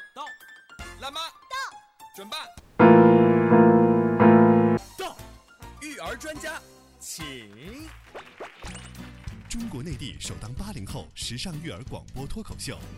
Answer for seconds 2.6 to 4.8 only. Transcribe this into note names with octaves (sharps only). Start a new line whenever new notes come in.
A2 E3 A#3 F4
A2 E3 A#3 F4
A2 E3 A#3 F4